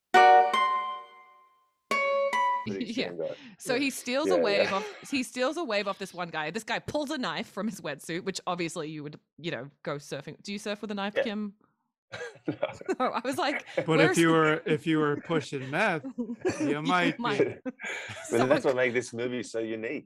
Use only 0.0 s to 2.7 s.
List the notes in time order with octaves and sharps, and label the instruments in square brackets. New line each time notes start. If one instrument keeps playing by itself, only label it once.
[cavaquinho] F#4 A#4 D5
C6
C#5
B5